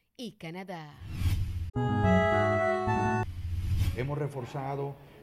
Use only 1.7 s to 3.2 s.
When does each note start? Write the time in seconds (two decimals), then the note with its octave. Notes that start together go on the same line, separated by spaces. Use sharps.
1.75 B2 G#4
1.89 G#2
2.03 F#2 E5
2.31 G#2 F#4
2.59 F#4
2.87 A2 A5
2.96 G#2
3.05 A2